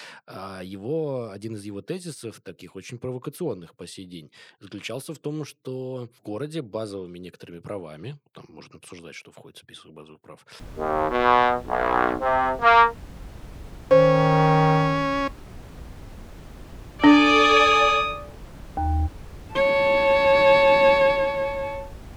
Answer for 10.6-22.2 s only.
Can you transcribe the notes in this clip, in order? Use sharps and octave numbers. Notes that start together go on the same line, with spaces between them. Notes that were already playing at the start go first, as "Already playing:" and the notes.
D#2
B2
B1
C3
A#3
D#3 C#4 C5
D4 A4 D5 G#5 D#6
D#2
C#5 A5